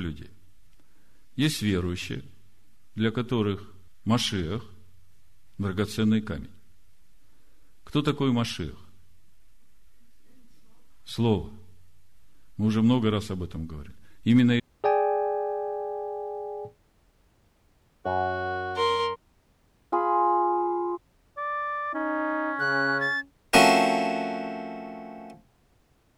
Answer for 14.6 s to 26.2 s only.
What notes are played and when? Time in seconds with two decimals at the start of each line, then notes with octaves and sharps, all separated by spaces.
14.84 G#4 D5 G5 G#5
18.05 F#2 F#4
18.76 A#4 C6
19.92 F4 G#4 B5
21.37 D5
21.94 C#4 D#4
22.59 C#3 F#6
23.00 A6
23.53 F3 A3 C4 C#4 F#4 A#4